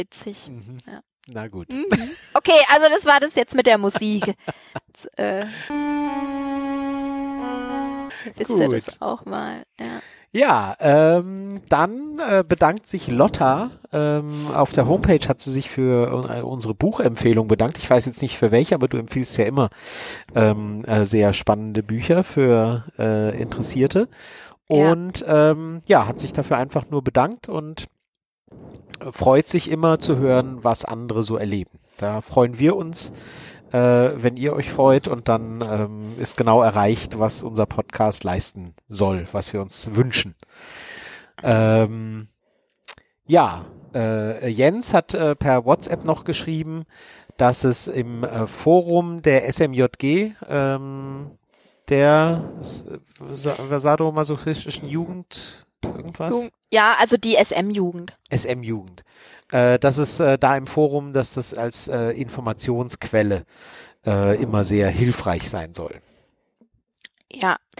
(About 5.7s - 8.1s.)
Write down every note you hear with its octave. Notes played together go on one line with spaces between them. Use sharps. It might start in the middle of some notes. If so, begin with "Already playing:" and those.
Already playing: D4
C#4
B3
C#4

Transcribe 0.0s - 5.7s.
witzig. Mhm. Ja. Na gut. Mhm. Okay, also das war das jetzt mit der Musik. Jetzt, äh,